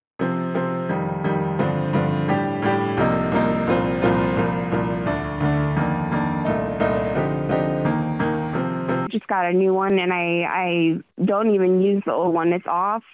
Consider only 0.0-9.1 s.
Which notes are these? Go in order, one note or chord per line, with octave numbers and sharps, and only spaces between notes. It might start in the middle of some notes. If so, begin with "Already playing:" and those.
C3 F3 C4
C3 F3 C4
F2 D#3 G3
F2 D#3 G3
G2 D3 F3 C4
G2 D3 F3 C4
A2 G3 D4 G4
A2 G3 D4 G4
C2 C3 F3 A#3 D#4
C2 C3 F3 A#3 D#4
C2 A#2 F3 C4 F4
C2 A#2 F3 C4 F4
C2 A#2 F3
C2 A#2 F3
D2 D3 A3 D4
D2 D3 A3 D4
F2 D#3 A#3 D4
F2 D#3 A#3 D4
C2 A#2 A3 D#4
C2 A#2 A3 D#4
D3 F3 C4 D#4 G4
D3 F3 C4 D#4 G4
D#2 D#3 A#3
D#2 D#3 A#3
C3 F3 C4
C3 F3 C4